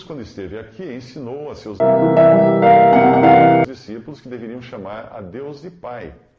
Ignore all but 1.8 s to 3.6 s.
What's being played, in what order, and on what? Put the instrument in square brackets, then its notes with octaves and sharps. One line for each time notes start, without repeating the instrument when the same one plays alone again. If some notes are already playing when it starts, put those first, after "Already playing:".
Already playing: [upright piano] C3 E3 G3 A#3 E5
E3
E5
G3
A#3 F5
C3 F#5
F#5
E3 F5